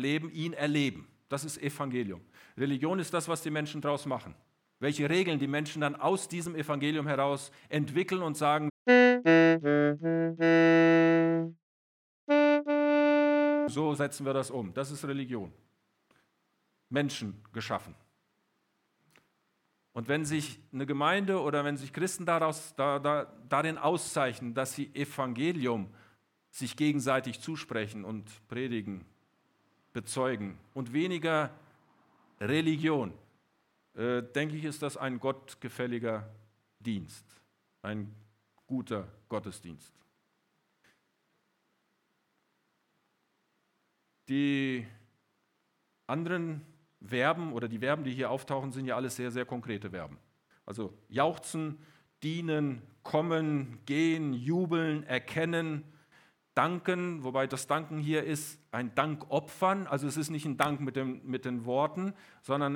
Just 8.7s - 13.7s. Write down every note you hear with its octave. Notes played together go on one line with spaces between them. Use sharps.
B3
E3
D3
E3
E3
D4
D4